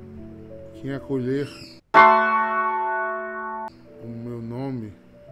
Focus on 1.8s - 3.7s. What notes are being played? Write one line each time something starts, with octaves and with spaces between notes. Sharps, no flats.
A3 F#4 C6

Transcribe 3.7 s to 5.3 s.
o meu nome,